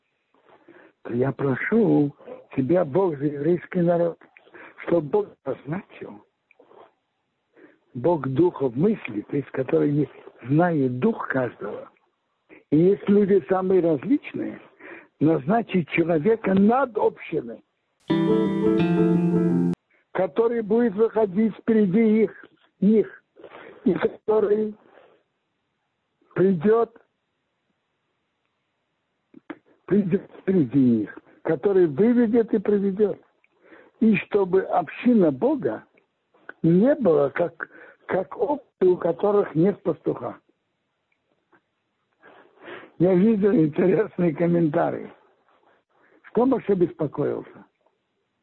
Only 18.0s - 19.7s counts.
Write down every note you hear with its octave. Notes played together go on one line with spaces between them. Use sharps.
E3 G3
A3 E4
E3
A3 E4
E3 F3
A3 E4
E3
A3 E4
C3